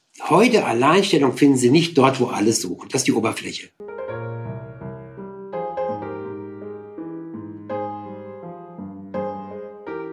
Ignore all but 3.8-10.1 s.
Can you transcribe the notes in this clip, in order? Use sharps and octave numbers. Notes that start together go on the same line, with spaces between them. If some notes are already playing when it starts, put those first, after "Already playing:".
Already playing: G#3
A#4
C5
A#2 A#4 C#5
C2
C2
G3
F3 G#4 C5
G#4 C5
G#2
G4 A#4
G#2
G#3
E3
G#2
G#2 G#4 C5
G3
F3
G2
G2 G#4 C5
G#3
E3 G4 A#4